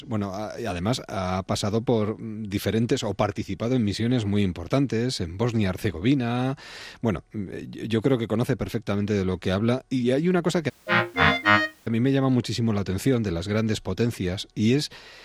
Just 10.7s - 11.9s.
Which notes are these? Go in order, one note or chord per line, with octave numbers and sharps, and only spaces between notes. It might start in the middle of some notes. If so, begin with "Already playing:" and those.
A#2 F3 G#3
F2 D#3 G#3 F5
G#2 G#3 D#5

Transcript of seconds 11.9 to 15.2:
a mí me llama muchísimo la atención de las grandes potencias y es